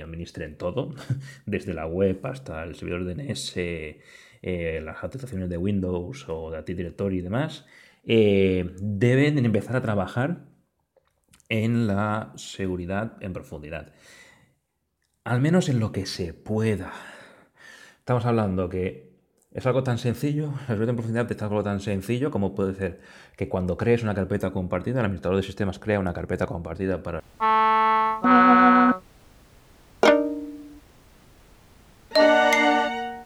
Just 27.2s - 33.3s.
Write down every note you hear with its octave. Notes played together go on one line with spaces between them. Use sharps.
A3
F#3 B3
D4 D#4 A#4
A#3 D4 D#5 F#5 A#5
C7